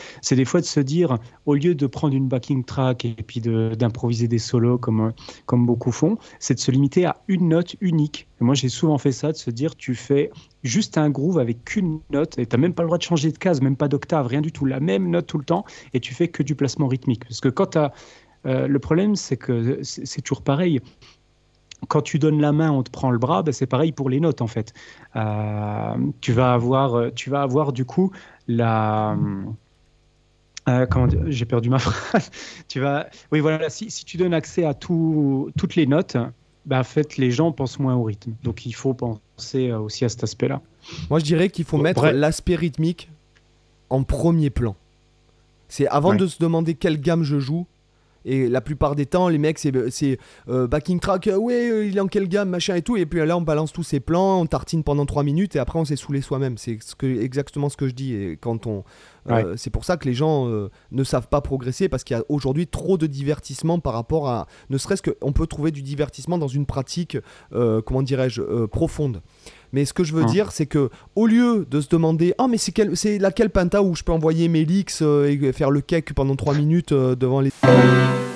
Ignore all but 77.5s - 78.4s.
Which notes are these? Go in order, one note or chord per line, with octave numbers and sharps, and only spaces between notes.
C3 G3 B3 F#4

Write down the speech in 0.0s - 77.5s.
C'est des fois de se dire, au lieu de prendre une backing track et puis de- d'improviser des solos comme, comme beaucoup font, c'est de se limiter à une note unique. Moi, j'ai souvent fait ça, de se dire, tu fais juste un groove avec qu'une note et tu n'as même pas le droit de changer de case, même pas d'octave, rien du tout, la même note tout le temps et tu fais que du placement rythmique. Parce que quand tu as euh, le problème, c'est que c'est toujours pareil. Quand tu donnes la main, on te prend le bras, ben, c'est pareil pour les notes en fait. Euh, tu, vas avoir, euh, tu vas avoir du coup la. euh, J'ai perdu ma phrase. tu vas, oui voilà. Si, tu donnes accès à tout, toutes les notes, ben, en fait les gens pensent moins au rythme. Donc il faut penser euh, aussi à cet aspect-là. Moi, je dirais qu'il faut Bon, mettre l'aspect rythmique en premier plan. C'est avant Ouais. de se demander quelle gamme je joue. Et la plupart des temps, les mecs, c'est c'est, euh, backing track, euh, ouais, euh, il est en quelle gamme, machin et tout. Et puis là, on balance tous ses plans, on tartine pendant 3 minutes et après, on s'est saoulé soi-même. C'est ce que, exactement ce que je dis. Et quand on, euh, C'est pour ça que les gens euh, ne savent pas progresser parce qu'il y a aujourd'hui trop de divertissement par rapport à. Ne serait-ce qu'on peut trouver du divertissement dans une pratique, euh, comment dirais-je, profonde. Mais ce que je veux Hein. dire, c'est que au lieu de se demander Ah, mais c'est quel, c'est laquelle Penta où je peux envoyer mes leaks et faire le cake pendant 3 minutes devant les